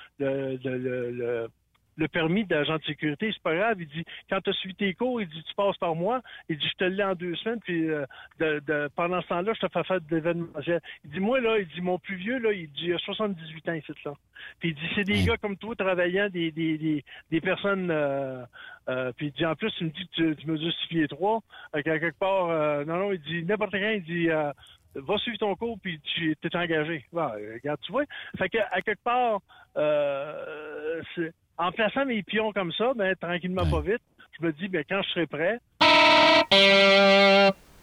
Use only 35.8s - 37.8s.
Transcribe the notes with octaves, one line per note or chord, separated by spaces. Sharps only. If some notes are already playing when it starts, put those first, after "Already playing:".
D#4 E4
G3